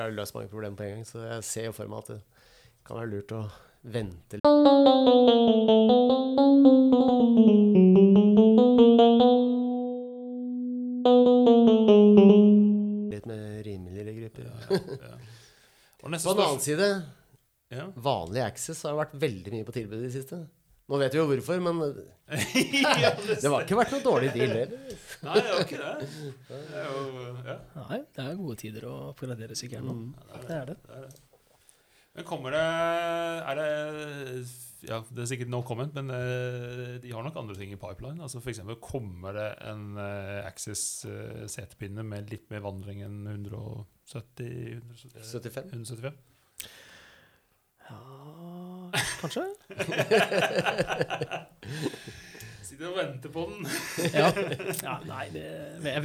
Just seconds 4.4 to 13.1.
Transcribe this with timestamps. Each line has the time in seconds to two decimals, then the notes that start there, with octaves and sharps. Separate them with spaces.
4.45 D4
4.65 C#4
4.86 C4
5.07 B3
5.28 A#3
5.48 A3
5.68 A3
5.89 B3
6.10 C4
6.38 C#4
6.65 C4
6.92 B3
7.00 C4
7.08 B3
7.20 A#3
7.37 A3
7.48 G#3
7.75 F#3
7.96 G3
8.16 G#3
8.37 A3
8.58 B3
8.78 A#3
8.99 A#3
9.20 B3
11.05 B3
11.26 B3
11.46 A#3
11.67 A3
11.88 G#3
12.17 G3
12.29 G#3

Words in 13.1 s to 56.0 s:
litt med rimeligere grupper. Ja. Og neste På den annen side, ja. vanlig Access har vært veldig mye på tilbud i det siste. Nå vet vi jo hvorfor, men det, har ikke vært noe dårlig deal heller. Nei, det var ikke det. det er jo, ja, Nei, det er gode tider å oppgradere sykkelen nå. Mm. Det er det. det er det. Men kommer det Er det ja, Det er sikkert no comment, men eh, de har nok andre ting i pipeline. Altså for eksempel, kommer det en eh, Access eh, setepinne med litt mer vandring enn 170 175? 175? Ja, kanskje? Sitter og venter på den. Ja. ja nei, det, jeg